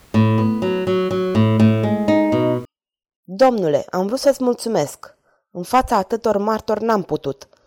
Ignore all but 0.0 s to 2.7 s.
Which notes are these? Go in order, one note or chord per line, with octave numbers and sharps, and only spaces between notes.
A2
B3
F#3
F#3
F#3
A2
A2
G#3
D#4
B2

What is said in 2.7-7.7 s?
Domnule, am vrut să-ți mulțumesc. În fața atâtor martori n-am putut.